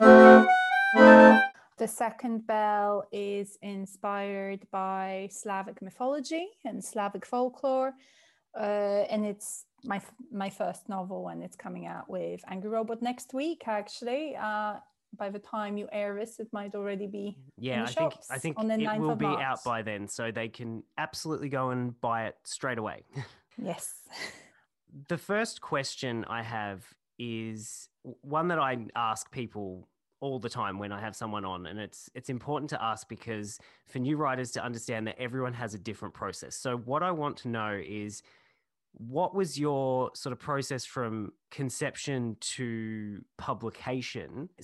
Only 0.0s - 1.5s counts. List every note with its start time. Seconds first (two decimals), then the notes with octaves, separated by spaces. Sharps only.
0.01 A3 C4 F#4 E5
0.18 E5
0.25 F#5
0.48 F#5
0.71 G5
0.95 A3 C4 D#4 B5
1.07 A5
1.18 A5
1.30 G5